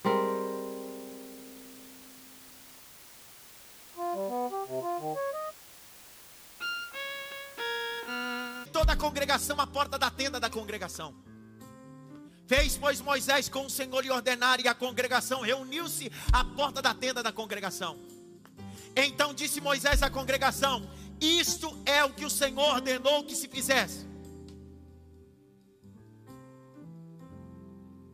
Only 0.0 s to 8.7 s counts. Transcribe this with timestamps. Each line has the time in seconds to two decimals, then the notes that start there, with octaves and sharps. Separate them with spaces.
0.04 G3 G#3 C4 A#4
3.97 F4
4.14 G3
4.28 B3
4.51 G4
4.66 C3
4.82 F4
4.99 D#3
5.16 C#5
5.33 D#5
6.61 F6
6.94 C#5
7.57 A#4 G#6
8.06 B3 F6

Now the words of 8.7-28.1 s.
toda a congregação à porta da tenda da congregação. Fez, pois, Moisés com o Senhor e ordenar, e a congregação reuniu-se à porta da tenda da congregação. Então disse Moisés à congregação: isto é o que o Senhor ordenou que se fizesse.